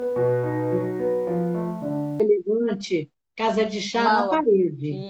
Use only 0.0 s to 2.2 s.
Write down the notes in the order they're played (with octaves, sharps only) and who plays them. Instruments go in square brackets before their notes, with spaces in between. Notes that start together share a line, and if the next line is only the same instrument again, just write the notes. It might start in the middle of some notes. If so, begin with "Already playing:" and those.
Already playing: [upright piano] B3
B2
D#4
F#3
B3
F3
A3
D3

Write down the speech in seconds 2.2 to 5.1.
elegante casa de chá Uma... na parede.